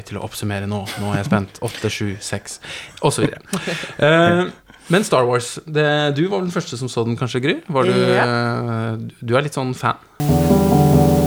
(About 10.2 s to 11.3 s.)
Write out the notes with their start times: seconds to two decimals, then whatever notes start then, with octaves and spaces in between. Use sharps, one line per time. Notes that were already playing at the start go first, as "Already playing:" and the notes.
Already playing: D3
10.29 E2
10.50 G3
10.72 D3
10.93 E2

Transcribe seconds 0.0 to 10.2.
til å oppsummere nå? Nå er jeg spent. Åtte, sju, seks, osv. Men Star Wars, det, du var vel den første som så den, kanskje, Gry? Var du, ja. du er litt sånn fan,